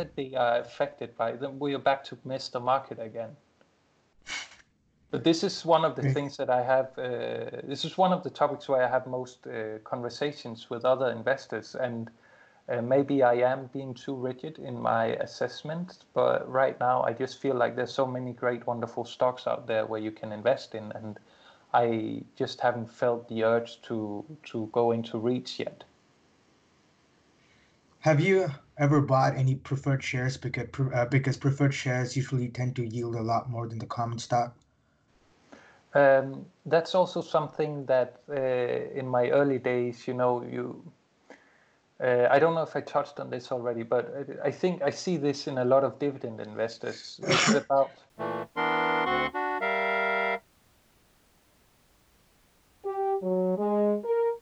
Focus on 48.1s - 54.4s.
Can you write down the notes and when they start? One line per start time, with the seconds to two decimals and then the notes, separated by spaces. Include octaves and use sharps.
48.19 A#2 E3 A3
48.57 E3 B3 D4 A#4 C6
49.06 D2 C4 F#4 F#5 C6 C#6
49.34 D4 F#4
49.61 G3 A#4 E5 F5
52.85 G4
53.22 F#3
53.57 G#3
54.04 A#4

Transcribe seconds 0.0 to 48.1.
that they are affected by them. We are back to Mr. Market again. But this is one of the right. things that I have. Uh, this is one of the topics where I have most uh, conversations with other investors, and uh, maybe I am being too rigid in my assessment, but right now I just feel like there's so many great, wonderful stocks out there where you can invest in, and I just haven't felt the urge to to go into REITs yet. Have you ever bought any preferred shares because uh, because preferred shares usually tend to yield a lot more than the common stock? Um, that's also something that uh, in my early days, you know, you uh, I don't know if I touched on this already, but I think I see this in a lot of dividend investors. It's about